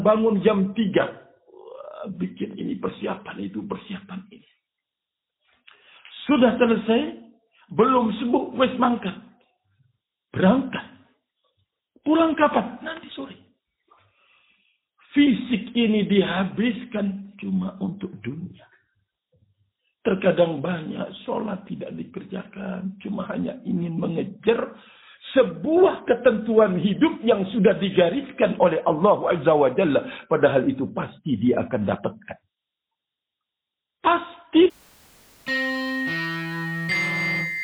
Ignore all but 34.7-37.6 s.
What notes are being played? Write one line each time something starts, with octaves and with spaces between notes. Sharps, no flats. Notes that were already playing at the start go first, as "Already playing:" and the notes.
C4 A#6
E3
E3 F#3 A6 C7